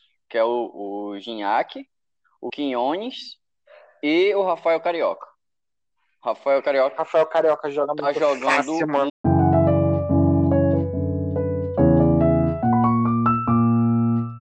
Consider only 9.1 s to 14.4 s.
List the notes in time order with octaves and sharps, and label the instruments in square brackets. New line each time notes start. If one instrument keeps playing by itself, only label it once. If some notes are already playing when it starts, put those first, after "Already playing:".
[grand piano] F#2 C#3 E3 G5
F#5
E5
D5
F#2 C#3 E3
C#5
B4
F#2 D3
B4
E2 C#3 E3 C#5
D5
E5
A#2 F#5
B5
C#6
D6
E6
A#2 D6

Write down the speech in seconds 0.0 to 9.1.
que é o, o Gignac, o Quinones e o Rafael Carioca. Rafael Carioca Rafael Carioca joga muito tá jogando fácil, mano.